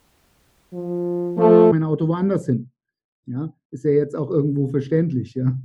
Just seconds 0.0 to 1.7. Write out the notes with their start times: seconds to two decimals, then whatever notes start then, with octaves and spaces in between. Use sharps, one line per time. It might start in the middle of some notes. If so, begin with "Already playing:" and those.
0.73 F3
1.37 F3 A3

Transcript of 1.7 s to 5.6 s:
mein Auto woanders hin. Ja, ist ja jetzt auch irgendwo verständlich, ja.